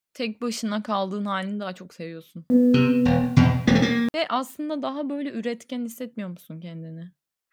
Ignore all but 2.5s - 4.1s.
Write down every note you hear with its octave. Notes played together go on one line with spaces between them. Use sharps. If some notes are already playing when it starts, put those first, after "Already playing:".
Already playing: B3
C3
E1
E2 B2
E1 A#3
A3
A#3